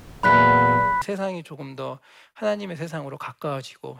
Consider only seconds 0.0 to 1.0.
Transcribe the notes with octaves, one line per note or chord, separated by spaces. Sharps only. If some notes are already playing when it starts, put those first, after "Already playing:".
E2 A#2 F#3 B5 F#6 B6